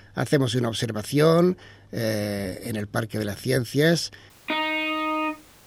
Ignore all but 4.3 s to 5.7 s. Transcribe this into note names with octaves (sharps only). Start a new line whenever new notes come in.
D#4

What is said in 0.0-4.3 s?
hacemos una observación eh, en el Parque de las Ciencias.